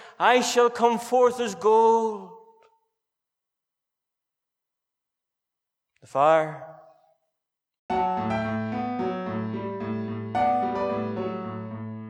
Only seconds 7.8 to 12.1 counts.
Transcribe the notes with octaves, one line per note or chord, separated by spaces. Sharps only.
F#3 F#5 A5
A2
E5 G5
A2
B3
F#3
A2
G3
A2
A2
B3 D5 F#5
G3
B4 D5
A2
F#3 C#5
A2
A2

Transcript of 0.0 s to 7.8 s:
I shall come forth as gold. The fire,